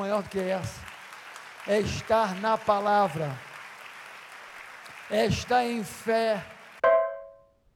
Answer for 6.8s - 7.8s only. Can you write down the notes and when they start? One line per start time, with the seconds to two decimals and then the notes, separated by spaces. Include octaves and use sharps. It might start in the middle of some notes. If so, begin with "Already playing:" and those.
6.84 C5 C#5 E5 C6